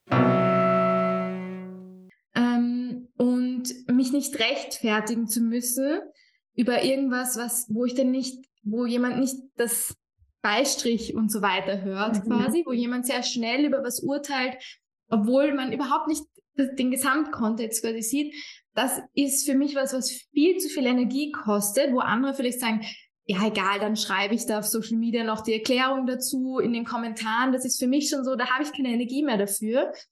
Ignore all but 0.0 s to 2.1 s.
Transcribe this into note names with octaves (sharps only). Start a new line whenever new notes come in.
C2 B2 F#3 E5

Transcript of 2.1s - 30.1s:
ähm, und mich nicht rechtfertigen zu müssen über irgendwas, was wo ich dann nicht, wo jemand nicht das Beistrich und so weiter hört mhm. quasi, wo jemand sehr schnell über was urteilt, obwohl man überhaupt nicht den Gesamtkontext quasi sieht. Das ist für mich was, was viel zu viel Energie kostet, wo andere vielleicht sagen, ja, egal, dann schreibe ich da auf Social Media noch die Erklärung dazu in den Kommentaren. Das ist für mich schon so, da habe ich keine Energie mehr dafür.